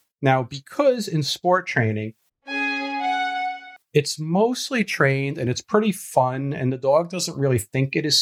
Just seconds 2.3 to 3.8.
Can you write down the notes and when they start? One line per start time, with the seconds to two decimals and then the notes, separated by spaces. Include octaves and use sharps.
2.46 C#4 G#4 G#5
3.01 F#5